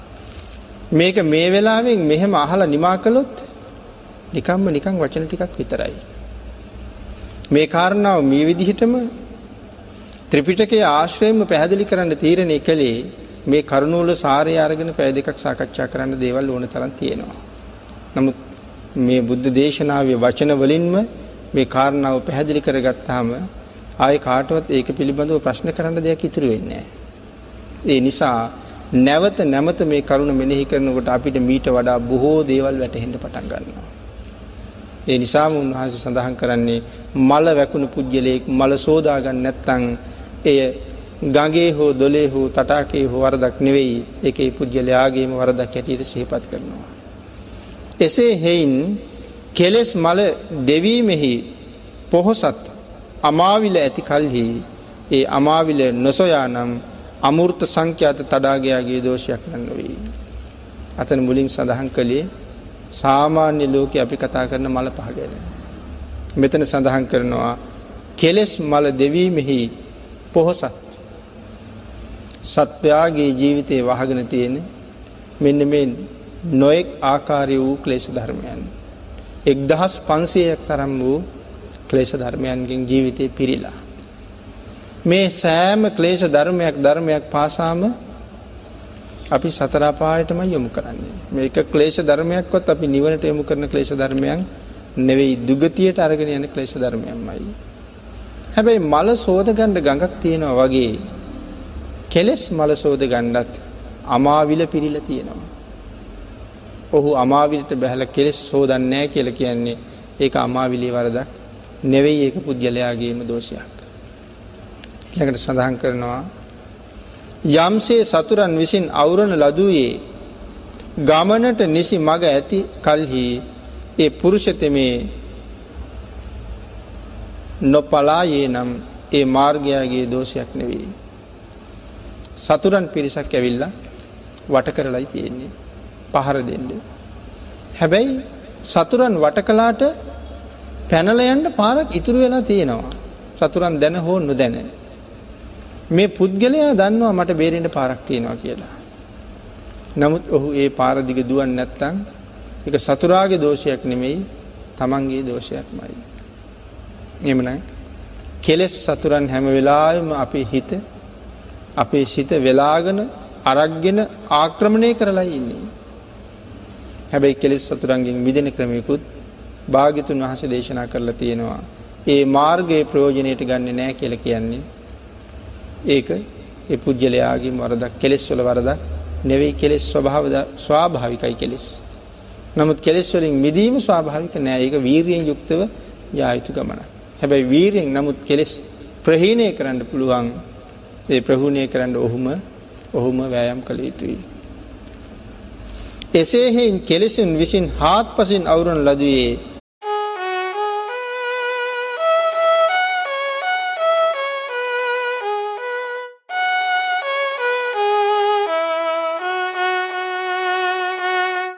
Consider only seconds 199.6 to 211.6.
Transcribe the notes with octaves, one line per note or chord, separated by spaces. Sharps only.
G#4
F#4
G#4
B4
E5
E5
F#5
C#5
F#5
E5
C#5
B4
G#4
B4
F#5
C#5
B4
G#4
E4
F#4
F#4
F#4
F#4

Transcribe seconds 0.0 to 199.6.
මේක මේ වෙලාවෙන් මෙහෙම අහලා නිමා කළොත් නිකම්ම නිකං වචන ටිකක් විතරයි. මේ කාරණාව මේ විදිහටම ත්‍රිපිටකයේ ආශ්‍රයම පැහැදිලි කරන්න තීරණය කළේ මේ කරුණූල සාරය අරගෙන පැය දෙකක් සාකච්ඡා කරන්න දේවල් ඕන තරම් තියෙනවා. නමුත් මේ බුද්ධ දේශනාවේ වචන වලින්ම මේ කාරණාව පැහැදිලි කරගත්තාම ආයේ කාටවත් ඒක පිළිබඳව ප්‍රශ්න කරන්න දෙයක් ඉතුරු වෙන්නේ ඒ නිසා නැවත නැවත මේ කරුණ මෙනෙහි කරනකොට අපිට මීට වඩා බොහෝ දේවල් වැටහෙන්න පටන් ගන්නවා. ඒ නිසාම උන්වහන්සේ සඳහන් කරන්නේ මල වැකුණු පුද්ගලයෙක් මල සෝදාගන්න නැත්තං එය ගගේ හෝ දොලේ හෝ තටාකේ හෝ වරදක් නෙවෙයි එක පුද්ගලයාගේම වරදක් හැටියට සහිපත් කරනවා. එසේ හෙයින් කෙලෙස් මල දෙවීමෙහි පොහොසත් අමාවිල ඇති කල්හි ඒ අමාවිල නොසොයා නම් අමුෘර්ත සංඛ්‍යාත තඩාගයාගේ දෝෂයක් නන්නවෙයි. අතන මුලින් සඳහන් කළේ සාමාන්‍ය ලෝක අපි කතා කරන මල පහගැන. මෙතන සඳහන් කරනවා කෙලෙස් මල දෙවීමෙහි පොහොසත් සත්වයාගේ ජීවිතය වහගෙන තියෙන මෙන්න මේ නොයෙක් ආකාරය වූ ක්ලේෂ ධර්මයන්. එක් දහස් පන්සයක් තරම් වූ ක්ලේෂ ධර්මයන්ගෙන් ජීවිතය පිරිලා. මේ සෑම ක්ලේෂ ධර්මයක් ධර්මයක් පාසාම අපි සතරාපායටම යොමු කරන්නේ. මේක ක්ලේෂ ධර්මයක්වත් අපි නිවනට යොමු කරන ක්ලේෂ ධර්මයන් නෙවෙයි දුගතියට අරගෙන යන ක්ලේෂ ධර්මයන්මයි. හැබැයි මල සෝද ගණ්ඩ ගඟක් තියෙනවා වගේ කෙලෙස් මල සෝද ගණ්ඩත් අමාවිල පිරිල තියෙනවා. ඔහු අමාවිලට බැහල කෙලෙස් සෝදන්නෑ කියල කියන්නේ ඒක අමාවිලි වරදක් නෙවෙයි ඒක පුද්ගලයාගේම දෝෂයක්. ළඟට සඳහන් කරනවා යම්සේ සතුරන් විසින් අවුරණ ලදූයේ ගමනට නිසි මග ඇති කල්හි ඒ පුරුෂතමේ නොපලායේ නම් ඒ මාර්ගයාගේ දෝෂයක් නෙවෙයි. සතුරන් පිරිසක් ඇවිල්ල වට කරලයි තියෙන්නේ පහර දෙන්න. හැබැයි සතුරන් වට කලාට පැනලයන්ට පාරක් ඉතුරු වෙලා තියෙනවා. සතුරන් දැන හෝ නොදැන. මේ පුද්ගලයා දන්නවා මට බේරෙන්ට පාරක් තියෙනවා කියලා. නමුත් ඔහු ඒ පාරදිග දුවන් නැත්තං එක සතුරාගේ දෝෂයක් නෙමෙයි තමන්ගේ දෝෂයක්මයි. එමන කෙලෙස් සතුරන් හැම වෙලාම අපේ හිත අපේ සිත වෙලාගෙන අරක්ගෙන ආක්‍රමණය කරලා ඉන්නේ. හැබැයි කෙලෙස් සතුරන්ගෙන් මිදෙන ක්‍රමයකුත් භාගිතුන් වහස දේශනා කරලා තියෙනවා. ඒ මාර්ගයේ ප්‍රයෝජනයට ගන්න නෑ කියල කියන්නේ ඒක ඒ පුද්ගලයාගේ වරදක් කෙලෙස් වල වරදක් නෙවෙයි කෙලෙස් ස්වභාව ස්වාභාවිකයි කෙලෙස්. නමුත් කෙලෙස් වලින් මිදීම ස්වාභාවික නෑ ඒක වීරියෙන් යුක්තව යායුතු ගමන. හැබැයි වීරියෙන් නමුත් කෙලෙස් ප්‍රහීණය කරන්න පුළුවන් ඒ ප්‍රහුණය කරන්න ඔහුම ඔහුම වෑයම් කළ යුතුයි. එසේහෙයින් කෙලෙසුන් විසින් හාත් පසින් අවුරන් ලදයේ